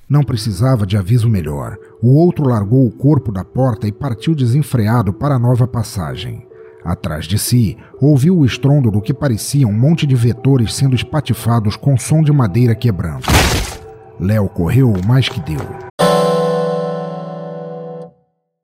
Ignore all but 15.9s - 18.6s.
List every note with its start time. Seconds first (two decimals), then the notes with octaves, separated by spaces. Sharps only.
15.99 D3 E3 F#3 C4 A4 B4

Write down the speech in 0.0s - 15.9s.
Não precisava de aviso melhor. O outro largou o corpo da porta e partiu desenfreado para a nova passagem. Atrás de si, ouviu o estrondo do que parecia um monte de vetores sendo espatifados com som de madeira quebrando. Léo correu o mais que deu.